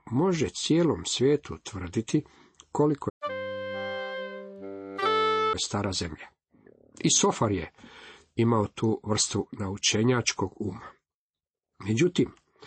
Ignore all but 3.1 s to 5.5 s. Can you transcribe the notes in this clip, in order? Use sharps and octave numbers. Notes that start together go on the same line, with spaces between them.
D5
G2 C5
G3
G3
G2
G4
G2 A4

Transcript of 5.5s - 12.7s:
je stara zemlja. I Sofar je imao tu vrstu naučenjačkog uma. Međutim,